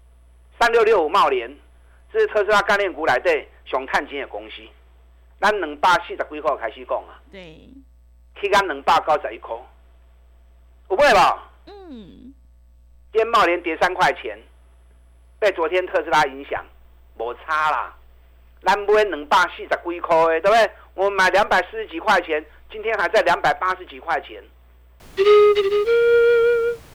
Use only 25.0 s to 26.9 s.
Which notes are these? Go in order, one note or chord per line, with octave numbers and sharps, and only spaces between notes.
G4
G#4
G#4
G4
G#4
A#4